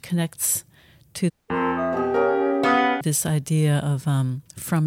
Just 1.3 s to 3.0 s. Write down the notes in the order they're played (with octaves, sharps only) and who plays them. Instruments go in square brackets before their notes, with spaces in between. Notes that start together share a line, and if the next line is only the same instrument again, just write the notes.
[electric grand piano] F2 [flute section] A4 A#4 C6
[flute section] E5 D#6
[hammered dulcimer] B2 G#4 [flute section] G4
[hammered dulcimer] C#3 C#4 G#4 [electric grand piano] A#4
[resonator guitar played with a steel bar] B3 [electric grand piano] F5 D#6 [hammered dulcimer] F#5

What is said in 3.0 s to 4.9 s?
this idea of um, from